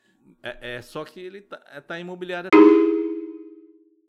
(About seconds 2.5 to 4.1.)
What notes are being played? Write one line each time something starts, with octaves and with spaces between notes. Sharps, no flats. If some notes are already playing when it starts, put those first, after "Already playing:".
D#4 E4 G4 G#4